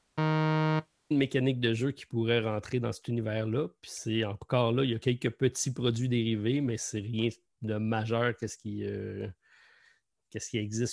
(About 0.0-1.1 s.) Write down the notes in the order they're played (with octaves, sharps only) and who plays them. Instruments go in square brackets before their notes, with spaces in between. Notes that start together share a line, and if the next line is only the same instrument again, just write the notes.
[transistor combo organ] D#3